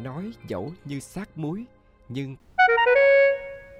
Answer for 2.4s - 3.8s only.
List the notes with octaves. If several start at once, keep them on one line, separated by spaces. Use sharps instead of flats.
F#5
A#4
A#5
B4
C#5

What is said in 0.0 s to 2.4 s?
nói dẫu như sát muối, nhưng